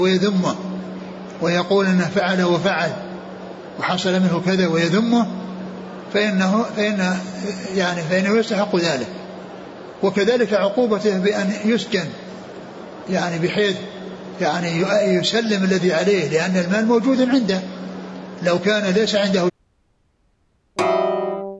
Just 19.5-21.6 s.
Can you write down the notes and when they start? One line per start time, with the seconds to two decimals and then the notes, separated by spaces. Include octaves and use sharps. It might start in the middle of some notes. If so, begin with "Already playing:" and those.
20.79 C#3 F3 G3 E4 F#4 D#5